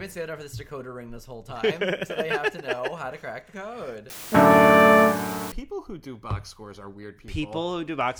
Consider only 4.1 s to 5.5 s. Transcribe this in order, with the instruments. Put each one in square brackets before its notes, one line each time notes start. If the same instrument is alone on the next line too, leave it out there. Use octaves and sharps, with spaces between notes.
[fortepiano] F#2 A2 D3 [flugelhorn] A3 [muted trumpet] D5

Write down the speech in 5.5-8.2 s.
People who do box scores are weird people. People who do box